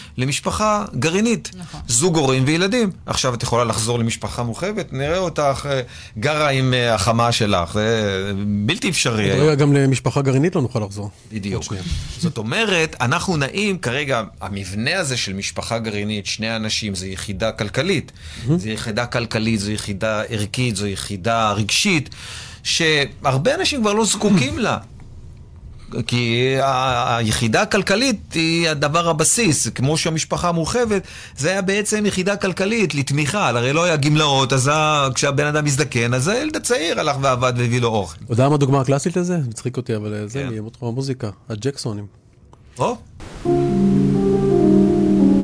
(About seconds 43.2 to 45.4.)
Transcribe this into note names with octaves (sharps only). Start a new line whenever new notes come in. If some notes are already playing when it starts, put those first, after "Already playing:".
C#3 F4
G3
C#3
C#3 G4
G4
C#3
F4
G3 D#4
F4
G3 F4
D#4
G3
C#4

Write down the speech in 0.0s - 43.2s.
למשפחה גרעינית. נכון. זוג הורים וילדים. עכשיו את יכולה לחזור למשפחה מורחבת, נראה אותך אה, גרה עם אה, החמה שלך. זה בלתי אפשרי. רגע, גם למשפחה גרעינית לא נוכל לחזור. בדיוק. זאת אומרת, אנחנו נעים כרגע, המבנה הזה של משפחה גרעינית, שני אנשים, זה יחידה כלכלית. זו יחידה כלכלית, זו יחידה ערכית, זו יחידה רגשית, שהרבה אנשים כבר לא זקוקים לה. כי היחידה הכלכלית היא הדבר הבסיס, כמו שהמשפחה המורחבת, זה היה בעצם יחידה כלכלית לתמיכה, הרי לא היה גמלאות, אז כשהבן אדם מזדקן, אז הילד הצעיר הלך ועבד והביא לו אוכל. אתה יודע מה הדוגמה הקלאסית לזה? מצחיק אותי, אבל זה, כן. מתחום המוזיקה, הג'קסונים. או,